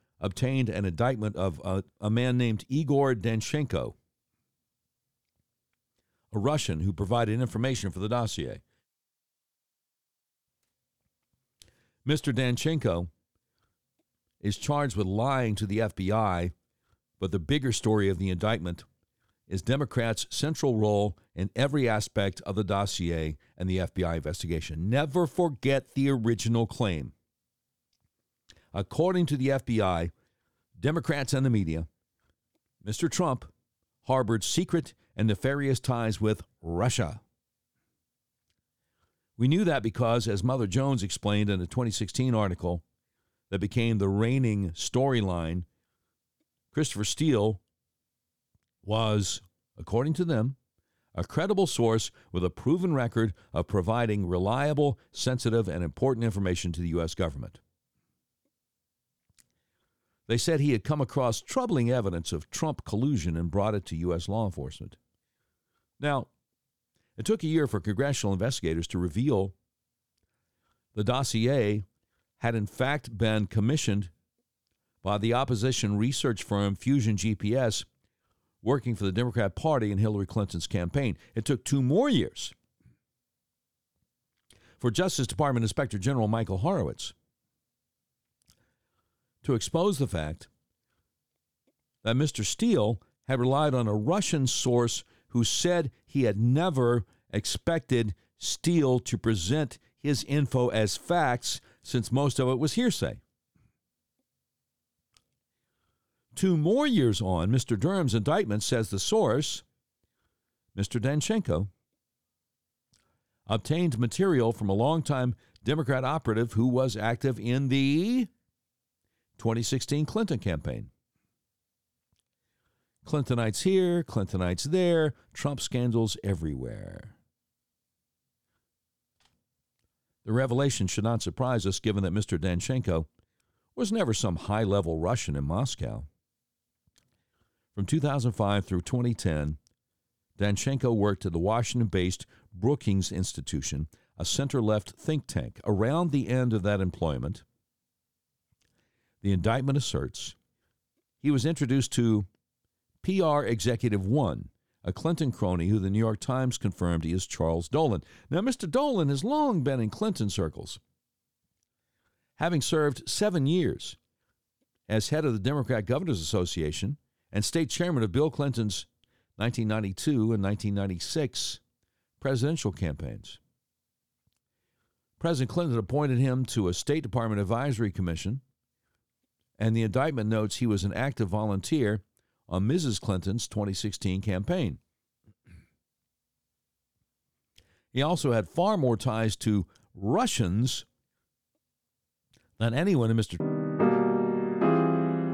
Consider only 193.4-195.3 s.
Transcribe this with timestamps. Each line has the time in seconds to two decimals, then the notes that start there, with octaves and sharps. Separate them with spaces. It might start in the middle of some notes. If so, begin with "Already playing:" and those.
Already playing: C3 D#3 G3 B3 D4
193.79 B2 G3 A#3
194.61 E3 G3 C4 F4 G#4